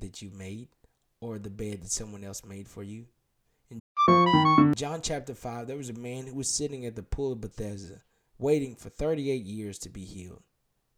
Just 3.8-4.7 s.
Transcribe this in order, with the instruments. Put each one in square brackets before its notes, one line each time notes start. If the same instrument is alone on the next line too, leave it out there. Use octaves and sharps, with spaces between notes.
[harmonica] D6
[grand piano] F3 [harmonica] C#6
[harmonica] B5
[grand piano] D#3
[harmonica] C#6
[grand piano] D3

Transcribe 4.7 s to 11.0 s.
John chapter 5, there was a man who was sitting at the pool of Bethesda waiting for 38 years to be healed.